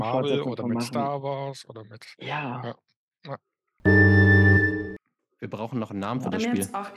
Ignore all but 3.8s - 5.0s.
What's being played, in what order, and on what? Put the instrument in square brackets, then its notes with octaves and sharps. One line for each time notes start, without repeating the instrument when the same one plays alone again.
[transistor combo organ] G2 [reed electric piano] D#4 G#4 A4 [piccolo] A6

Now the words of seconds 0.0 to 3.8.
Marvel oder mit machen. Star Wars oder mit. ja, Ja.